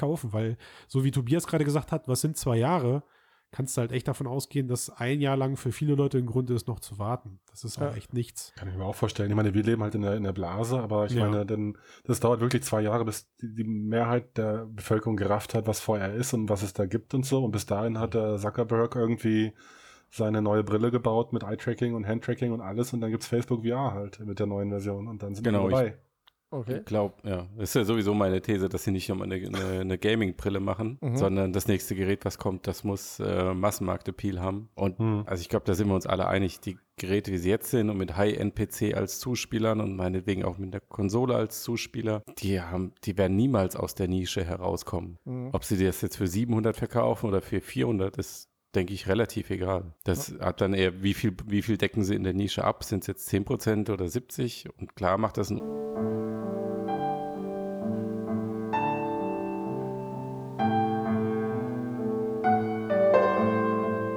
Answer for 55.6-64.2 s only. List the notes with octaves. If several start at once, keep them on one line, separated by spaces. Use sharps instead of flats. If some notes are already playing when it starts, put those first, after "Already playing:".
Already playing: D3 A3
A2
G3
D3 G5
G3
A2
A2
D3 A5
G3
C3
C3
A2 G5
A2
B2
A3
A2 F#5
G3 D5
C5
A2
A2